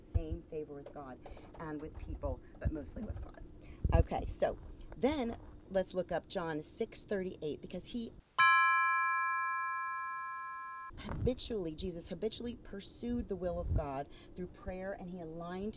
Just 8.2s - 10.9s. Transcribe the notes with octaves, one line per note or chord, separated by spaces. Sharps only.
C6 E6 G#6 D7